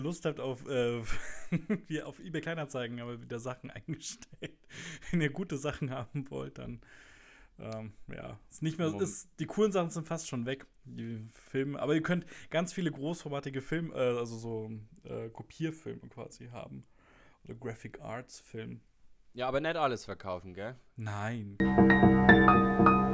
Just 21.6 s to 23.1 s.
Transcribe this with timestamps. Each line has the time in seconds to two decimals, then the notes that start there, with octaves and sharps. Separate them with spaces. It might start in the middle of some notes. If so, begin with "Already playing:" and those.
Already playing: C2 A#6
21.78 C2
21.90 A#6
22.03 C2
22.29 C2 A6
22.48 D#6
22.54 C2
22.79 C2
22.86 D#6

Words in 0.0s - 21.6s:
Lust habt auf, äh, wir auf eBay Kleinanzeigen haben wir wieder Sachen eingestellt. wenn ihr gute Sachen haben wollt, dann ähm, ja, ist nicht mehr, ist, die coolen Sachen sind fast schon weg, die Filme, aber ihr könnt ganz viele großformatige Filme, äh, also so äh, Kopierfilme quasi haben. Oder Graphic Arts Film. Ja, aber nicht alles verkaufen, gell? Nein,